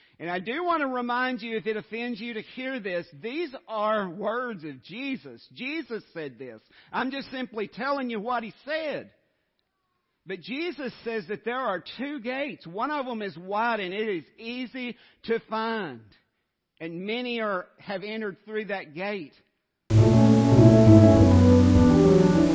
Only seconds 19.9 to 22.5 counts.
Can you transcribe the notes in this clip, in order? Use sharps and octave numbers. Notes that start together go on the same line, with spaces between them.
A2
A#2 A3
C#4
C#4
A3
B2
A#2 E4
A3
G#2 E4
C#4
G2
F#2 B3
B3
D4
B3
E2 D4
G4
F#3
D4
E3